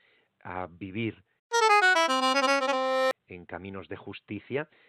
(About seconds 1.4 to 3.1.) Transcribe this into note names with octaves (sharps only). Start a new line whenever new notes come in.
A#4
A4
G#4
F#4
E4
C4
C4
C#4
C4
C#4
C4
C#4
C4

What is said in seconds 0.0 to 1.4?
a vivir